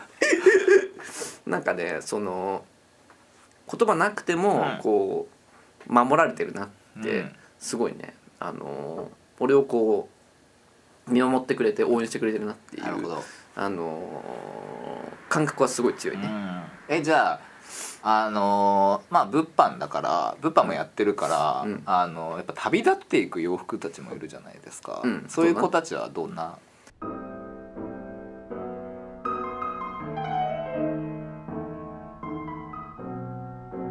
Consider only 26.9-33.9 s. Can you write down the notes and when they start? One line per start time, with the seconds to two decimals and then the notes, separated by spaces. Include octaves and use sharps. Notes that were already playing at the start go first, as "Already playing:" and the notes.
27.02 A2 G3 C4 D#6
27.76 A2 G3 C4
28.50 F#2 F#3 B3
29.24 F#2 F#3 B3 D#6
29.44 C6
29.62 D#6
29.81 C6
30.00 D#2 D#3 A3
30.17 G5
30.24 F#5
30.41 D#5
30.49 E5
30.66 C5
30.74 D#2 D#3 A3 D#5
31.48 E2 D#3 A3
32.23 E2 D#3 A3 C6
32.48 B5
32.73 D#6
32.98 B2 F#3 C4
33.71 B2 F#3 C4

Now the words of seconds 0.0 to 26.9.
なんかねその言葉なくてもうん。こう守られてるなってうん。すごいね。あの俺をこう見守ってくれて応援してくれてるなっていうなるほど、あの感覚はすごい強いね。うん、えじゃああのーまあ物販だから物販もやってるから、うん。あのやっぱ旅立っていく洋服たちもいるじゃないですか、うん。そういう子たちはどんな？